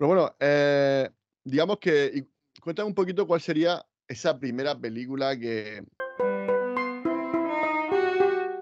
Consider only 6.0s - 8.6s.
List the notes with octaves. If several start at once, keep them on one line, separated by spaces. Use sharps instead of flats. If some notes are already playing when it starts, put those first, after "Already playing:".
Already playing: C5
G3 B4
B4
B3
C6
C4 E4
E4
D#4
D#5
F#4 G4
G4